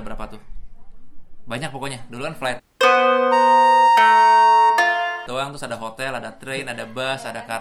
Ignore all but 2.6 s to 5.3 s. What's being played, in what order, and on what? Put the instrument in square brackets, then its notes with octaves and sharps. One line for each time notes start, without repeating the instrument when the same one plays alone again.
[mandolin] B3 C5
[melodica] A#5
[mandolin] A3
F4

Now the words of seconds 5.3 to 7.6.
doang terus ada hotel ada train ada bus ada car